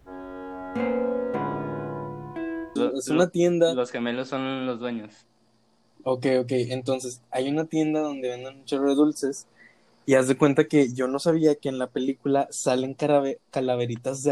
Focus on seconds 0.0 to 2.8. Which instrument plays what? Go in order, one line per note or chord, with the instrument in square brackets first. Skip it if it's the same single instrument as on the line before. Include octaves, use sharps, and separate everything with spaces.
[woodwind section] F#2 C#4
[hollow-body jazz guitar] A#3 C5 [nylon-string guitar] B3 C#5
[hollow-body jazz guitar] A2 D3 G#3 [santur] F4 B4 F#5
[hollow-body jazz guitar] E4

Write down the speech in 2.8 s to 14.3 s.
lo- es una tienda. Los gemelos son los dueños. Ok, ok, entonces hay una tienda donde venden un chorro de dulces y haz de cuenta que yo no sabía que en la película salen calaveritas de